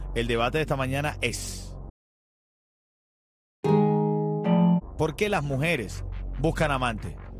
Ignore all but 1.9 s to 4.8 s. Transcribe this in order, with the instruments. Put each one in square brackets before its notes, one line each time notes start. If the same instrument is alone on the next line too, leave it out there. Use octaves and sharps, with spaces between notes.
[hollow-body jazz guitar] D#3 [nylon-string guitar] G#3 G#4
[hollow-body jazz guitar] A2 F3 D5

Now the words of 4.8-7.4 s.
¿por qué las mujeres buscan amante?